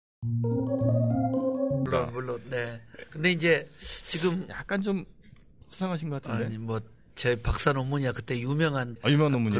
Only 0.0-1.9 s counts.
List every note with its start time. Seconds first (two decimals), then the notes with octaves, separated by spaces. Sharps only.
0.23 A#2
0.44 A#4
0.51 C4
0.67 C#5
0.79 A#2 C#5
0.89 D#5
1.10 C4 F5
1.34 C5
1.41 C4
1.55 C#5
1.71 C#3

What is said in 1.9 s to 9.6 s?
물론 물론 네. 근데 이제 지금 약간 좀 수상하신 것 같은데. 아니 뭐 제 박사 논문이야 그때 유명한 아, 유명한 논문이에요?